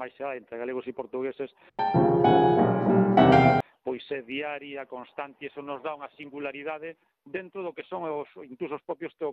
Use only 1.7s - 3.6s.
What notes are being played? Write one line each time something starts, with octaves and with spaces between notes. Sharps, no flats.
G5 A5
D#2 C#3 F3
D#2 C#3 F3 F#5 G#5
B1 A#2 G3
B1 A#2 G3
F#1 E2 C3 D#3 E5 F#5
F5 G5